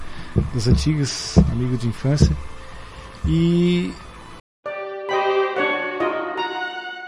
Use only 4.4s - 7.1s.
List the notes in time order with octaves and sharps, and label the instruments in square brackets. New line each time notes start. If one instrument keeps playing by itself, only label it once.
[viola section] G4 [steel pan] D5
[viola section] G4 C5 [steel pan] D#5 G5 B5
[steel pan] D4 C#5 F#5 [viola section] F#4
[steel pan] D#4 F4 D#5
[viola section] F#5 [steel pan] A#5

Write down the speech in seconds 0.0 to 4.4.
das antigas, amigo de infância. E